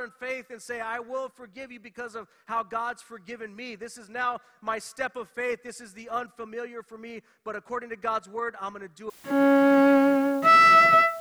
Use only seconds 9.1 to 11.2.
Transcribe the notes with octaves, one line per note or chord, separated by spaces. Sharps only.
C#4
E5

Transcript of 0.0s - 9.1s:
in faith and say, I will forgive you because of how God's forgiven me. This is now my step of faith. This is the unfamiliar for me, but according to God's word, I'm going to do